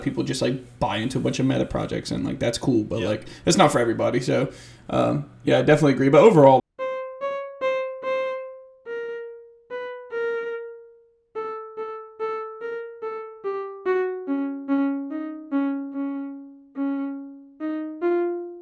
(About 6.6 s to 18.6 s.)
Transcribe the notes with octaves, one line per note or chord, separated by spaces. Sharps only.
C5
C#5
C5
C5
A#4
B4
A#4
A4
A4
A4
A#4
A4
G4
F#4
C#4
C#4
D#4
C#4
C#4
C#4
D#4
F4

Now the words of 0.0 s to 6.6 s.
of people just like buy into a bunch of meta projects, and like that's cool, but Yeah. like it's not for everybody. So. Um, yeah, I definitely agree. But overall,